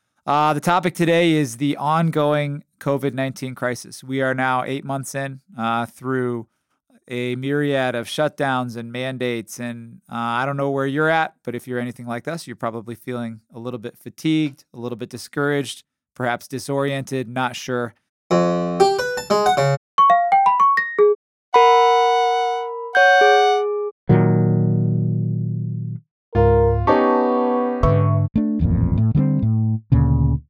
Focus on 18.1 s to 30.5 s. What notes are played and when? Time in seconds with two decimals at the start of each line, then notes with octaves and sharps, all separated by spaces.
18.31 F2
18.80 G4
18.99 B4
19.17 A5
19.30 G#3
19.46 F#5
19.57 C#3
19.98 C#6
20.10 F5
20.32 G5
20.46 B5
20.60 C#6
20.77 A#6
20.99 G#4
21.54 A#4 F#5 B5
22.95 C#5 F#5 G6
23.21 G#4
24.09 A#2 D#3 F#3
26.35 C#2 G#2 F4 A#4
26.87 B3 C#4 D#4 G4 A5 C#6
27.83 G#2 D3 B4 E5 C#6
28.36 A3 D4
28.60 D#1 A1 F2 A#2
28.98 A2
29.15 D3 G3 A3 C4
29.43 A2
29.92 D2 A#2 C#3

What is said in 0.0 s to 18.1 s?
Uh, the topic today is the ongoing COVID 19 crisis. We are now eight months in uh, through a myriad of shutdowns and mandates. And uh, I don't know where you're at, but if you're anything like us, you're probably feeling a little bit fatigued, a little bit discouraged, perhaps disoriented, not sure